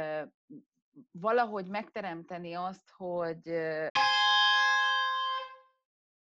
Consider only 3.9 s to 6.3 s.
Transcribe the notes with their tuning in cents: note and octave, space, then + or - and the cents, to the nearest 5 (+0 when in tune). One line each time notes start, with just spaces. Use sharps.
C5 +0 G#5 +0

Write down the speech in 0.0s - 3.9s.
valahogy megteremteni azt, hogy